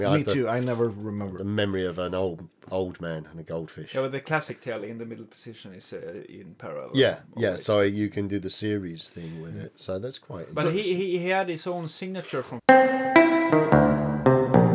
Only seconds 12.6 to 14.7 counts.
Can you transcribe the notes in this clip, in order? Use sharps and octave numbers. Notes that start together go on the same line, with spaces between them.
C4
E4
D#3
D2
C3
A#1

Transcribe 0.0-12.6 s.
I Me have the, too. I never remember. the memory of an old old man and a goldfish. Yeah, but the classic telly in the middle position is uh, in parallel. Yeah, yeah. always. So you can do the series thing with it. So that's quite. But he, he he had his own signature from